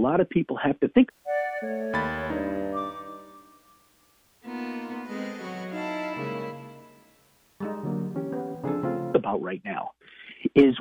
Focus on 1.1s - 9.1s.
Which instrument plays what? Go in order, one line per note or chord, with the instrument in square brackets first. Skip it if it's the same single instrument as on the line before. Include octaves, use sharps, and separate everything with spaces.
[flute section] D5 F#5
[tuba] A3 [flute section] C#5
[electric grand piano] D#2 B5 A6
[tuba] G2 [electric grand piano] D#4
[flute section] D6
[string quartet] A#3 D#4 F4 [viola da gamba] B3
[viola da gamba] G#3 C4 [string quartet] A4 B4 D#5
[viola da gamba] F#3 F#4
[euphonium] D#4 [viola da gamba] E4 [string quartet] F5 A5
[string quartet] C#3 G3 G#3 [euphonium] A#3
[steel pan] G3 G#3 D#4
[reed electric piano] D3 F#3 A#3
E3 C#4 G4
[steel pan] B3
[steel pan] C#3 F3 A4 [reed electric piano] C4 D4 G#4
[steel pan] C#3 [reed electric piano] A3 C4 F4